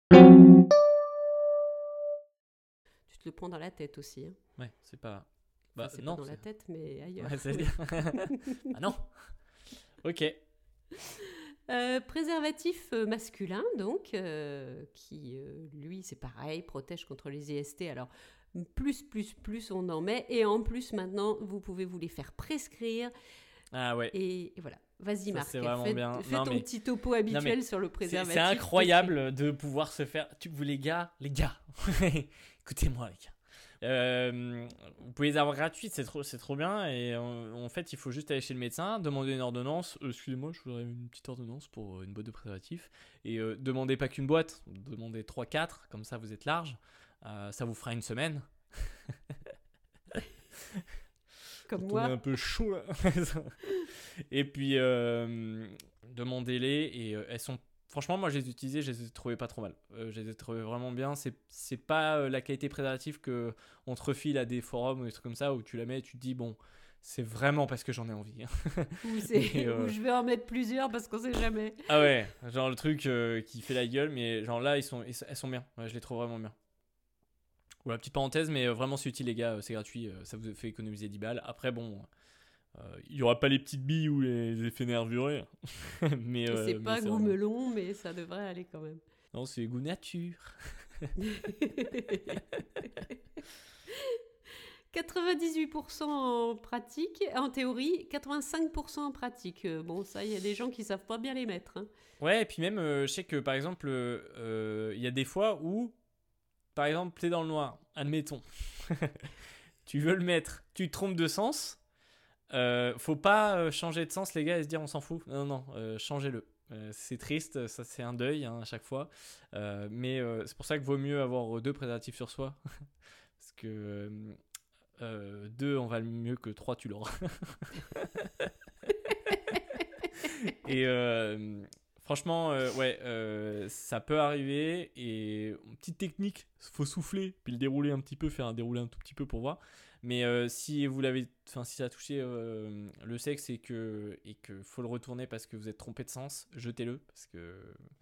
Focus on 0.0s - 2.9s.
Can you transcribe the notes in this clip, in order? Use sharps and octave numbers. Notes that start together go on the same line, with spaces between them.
F3 F#3 C4 F#4
D5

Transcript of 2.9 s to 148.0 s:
tu te le prends dans la tête aussi. hein. Ouais, c'est pas. Enfin, Bah, c'est pas dans la tête, mais ailleurs. Ouais, ah non Ok. Euh, préservatif euh, masculin, donc, qui, lui, c'est pareil, protège contre les IST. Alors, plus, plus, plus on en met. Et en plus, maintenant, vous pouvez vous les faire prescrire. Ah ouais. Et, et voilà. Vas-y, Marc, c'est vraiment fais, bien. fais Non, ton mais- petit topo habituel sur le préservatif. c'est incroyable de pouvoir se faire. Tu, vous, les gars, les gars, écoutez-moi, les gars. Euh, vous pouvez les avoir gratuites, c'est trop, c'est trop bien. Et euh, en fait, il faut juste aller chez le médecin, demander une ordonnance. Euh, Excusez-moi, je voudrais une petite ordonnance pour une boîte de préservatifs. Et euh, demandez pas qu'une boîte, demandez 3-4, comme ça vous êtes large. Ça vous fera une semaine. Comme On est moi. un peu chaud là. et puis euh, demandez-les et euh, elles sont franchement moi je les ai utilisées, je les ai trouvées pas trop mal. Euh, je les ai trouvées vraiment bien, c'est c'est pas euh, la qualité préservative que on te refile à des forums ou des trucs comme ça où tu la mets et tu te dis bon, c'est vraiment parce que j'en ai envie. Ou, c'est- euh, je vais en mettre plusieurs parce qu'on sait jamais. ah ouais, genre le truc qui fait la gueule mais genre là ils sont ils- elles sont bien. Ouais, je les trouve vraiment bien. Voilà, petite parenthèse, mais euh, vraiment c'est utile les gars, euh, c'est gratuit, euh, ça vous fait économiser 10 balles. Après bon, euh, il y aura pas les petites billes ou les effets nervurés. mais euh, c'est mais pas goût melon, mais ça devrait aller quand même. Non, c'est goût nature. 98% en pratique, en théorie, 85% en pratique. Euh, Bon, ça, il y a des gens qui savent pas bien les mettre. hein. Ouais, et puis même, euh, je sais que par exemple, euh, euh, il y a des fois où, par exemple, t'es dans le noir, admettons. tu veux le mettre, tu te trompes de sens. Euh, faut pas euh, changer de sens, les gars, et se dire on s'en fout. Non, non, euh, changez-le. C'est triste, ça c'est un deuil hein, à chaque fois. Mais c'est pour ça qu'il vaut mieux avoir deux préservatifs sur soi. Parce que deux, on va mieux que trois, tu l'auras. Et franchement, euh, ouais, euh, ça peut arriver. Et petite technique, faut souffler, puis le dérouler un petit peu, faire un déroulé un tout petit peu pour voir. Mais euh, si vous l'avez, enfin si ça a touché le sexe et que que faut le retourner parce que vous êtes trompé de sens, jetez-le parce que